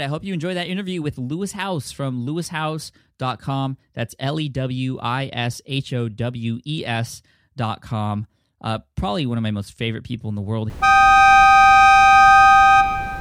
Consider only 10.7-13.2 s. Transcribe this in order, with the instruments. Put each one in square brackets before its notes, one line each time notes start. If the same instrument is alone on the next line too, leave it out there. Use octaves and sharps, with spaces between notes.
[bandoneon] G5 D#6